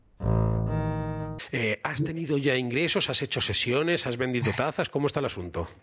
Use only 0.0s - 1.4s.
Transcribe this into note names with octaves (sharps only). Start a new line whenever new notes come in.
A1
D#3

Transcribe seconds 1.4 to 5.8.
Eh, ¿Has tenido ya ingresos? ¿Has hecho sesiones? ¿Has vendido tazas? ¿Cómo está el asunto?